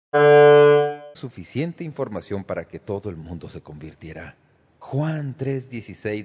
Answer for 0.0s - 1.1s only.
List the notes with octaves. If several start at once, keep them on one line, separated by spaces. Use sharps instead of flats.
D3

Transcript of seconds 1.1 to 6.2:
suficiente información para que todo el mundo se convirtiera. Juan 3.16